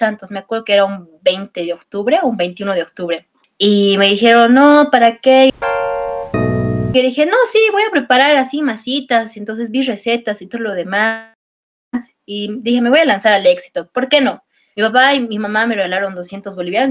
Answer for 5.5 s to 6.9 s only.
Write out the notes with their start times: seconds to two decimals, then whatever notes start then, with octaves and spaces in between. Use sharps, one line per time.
5.62 A#4 C#5 F5 G5 A5 C6
6.34 B1 G#2 B2 A3 D#6 A#6